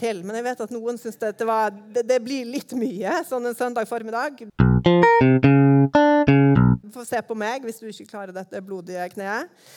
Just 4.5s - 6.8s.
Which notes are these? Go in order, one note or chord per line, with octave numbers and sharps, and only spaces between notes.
B1
F3
A#4
C3
C#3
D4
C#3
B1